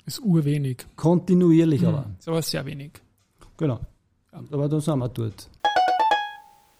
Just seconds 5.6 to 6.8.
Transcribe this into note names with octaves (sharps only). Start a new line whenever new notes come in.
G#5
F#5
F#5
A5
G#5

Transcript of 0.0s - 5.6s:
Ist urwenig. Kontinuierlich mhm. aber. Ist aber sehr wenig. Genau. Aber dann sind wir dort.